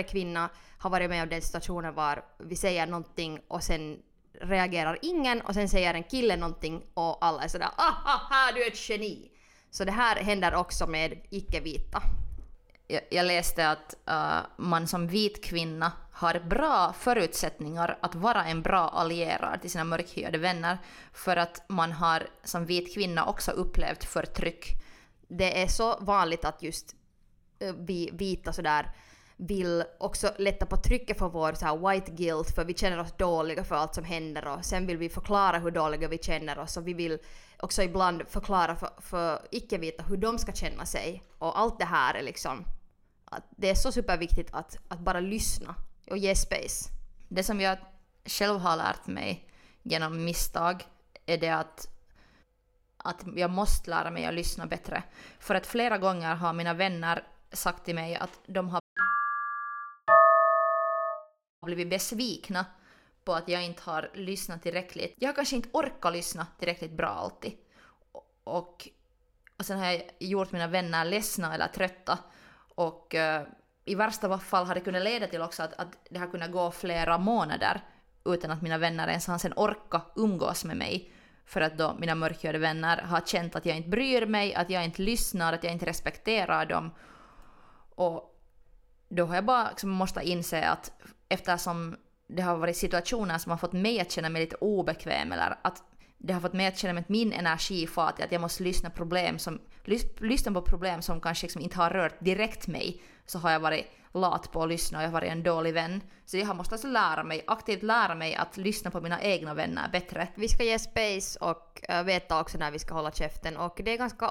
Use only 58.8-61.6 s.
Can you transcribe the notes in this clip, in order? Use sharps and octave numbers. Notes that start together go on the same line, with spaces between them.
D6 F6 G#6
D#5 E5 A5 C#6 D#6 A6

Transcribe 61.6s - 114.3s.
blivit besvikna på att jag inte har lyssnat tillräckligt. Jag har kanske inte orkat lyssna tillräckligt bra alltid. Och, och sen har jag gjort mina vänner ledsna eller trötta. Och eh, i värsta fall har det kunnat leda till också att, att det har kunnat gå flera månader utan att mina vänner ens har sen orka umgås med mig. För att då mina mörkhyade vänner har känt att jag inte bryr mig, att jag inte lyssnar, att jag inte respekterar dem. Och då har jag bara liksom måste inse att eftersom det har varit situationer som har fått mig att känna mig lite obekväm eller att det har fått mig att känna mig att min energi far till att jag måste lyssna, problem som, lyssna på problem som kanske liksom inte har rört direkt mig, så har jag varit lat på att lyssna och jag har varit en dålig vän. Så jag måste alltså lära mig, aktivt lära mig att lyssna på mina egna vänner bättre. Vi ska ge space och eh, veta också när vi ska hålla käften och det är ganska